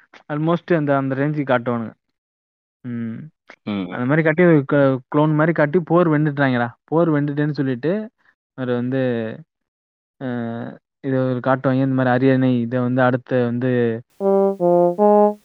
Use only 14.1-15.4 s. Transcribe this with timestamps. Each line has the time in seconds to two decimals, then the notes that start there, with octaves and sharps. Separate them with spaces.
14.21 G3
14.60 F3
14.99 G#3